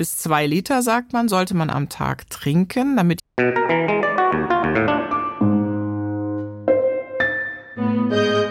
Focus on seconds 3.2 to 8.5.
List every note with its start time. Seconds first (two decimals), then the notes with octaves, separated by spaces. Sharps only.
3.38 B2
3.56 A#4
3.69 E3
3.88 G#3
4.03 D5
4.18 F#4
4.32 D#2
4.50 F4
4.64 D#2
4.75 A2
4.88 D4
5.11 D6
5.41 G#2
6.68 C5
7.20 A6
7.77 A2 B3
8.10 G#2 G#3 D#5 G6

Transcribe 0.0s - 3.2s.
bis zwei Liter, sagt man, sollte man am Tag trinken, damit